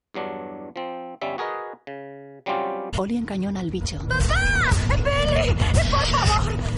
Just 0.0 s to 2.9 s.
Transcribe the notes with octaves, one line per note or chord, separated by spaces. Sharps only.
E2 G2 F#3 D4
F3 C4
G1 G3 C#4 E5
F#4 G#4 A#4 B4 D#5
C#3
F#3 G3 C4 C#4 F4 G4